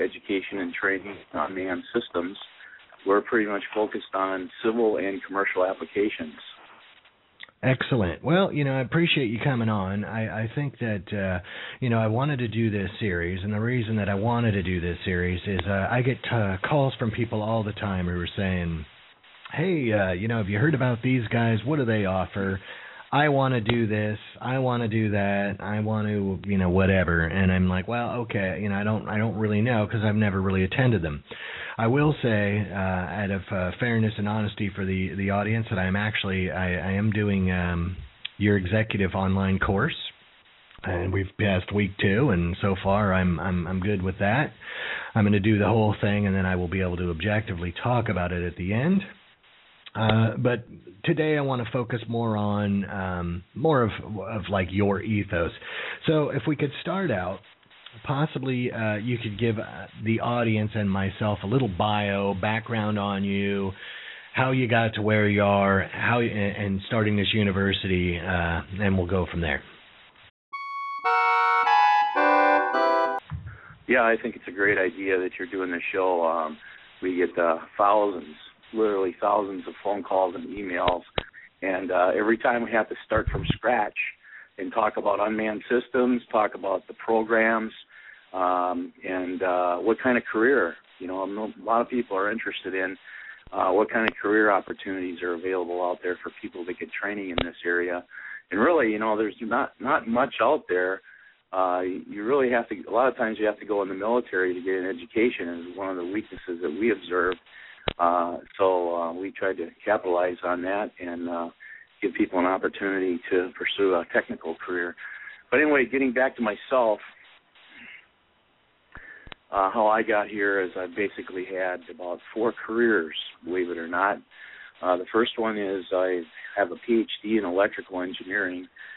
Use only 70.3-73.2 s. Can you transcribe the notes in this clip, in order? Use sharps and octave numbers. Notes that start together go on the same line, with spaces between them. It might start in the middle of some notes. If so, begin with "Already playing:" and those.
C#6
A#4 F#5 C#6 E6
G#5 A5 B5
D4 F#4 B4 C5 G5 A5
C4 E4 G4 B4 F#6